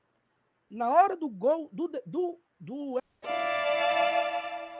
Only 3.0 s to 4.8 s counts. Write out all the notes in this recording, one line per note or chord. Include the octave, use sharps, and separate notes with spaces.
E4 D5 F5 A5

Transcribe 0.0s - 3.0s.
Na hora do gol do, do, do